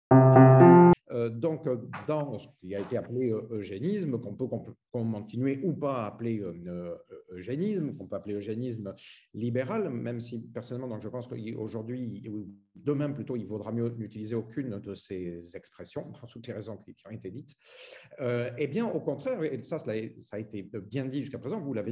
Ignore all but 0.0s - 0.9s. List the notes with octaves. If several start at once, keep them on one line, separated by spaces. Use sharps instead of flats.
C3
C3
F3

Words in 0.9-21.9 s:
euh, donc dans ce qui a été appelé eugénisme, qu'on peut continuer ou pas à appeler eugénisme, qu'on peut appeler eugénisme libéral, même si personnellement, donc je pense qu'aujourd'hui, demain plutôt, il vaudra mieux n'utiliser aucune de ces expressions, pour toutes les raisons qui, ont été dites. eh bien, au contraire, et ça, ça a été bien dit jusqu'à présent, vous l'avez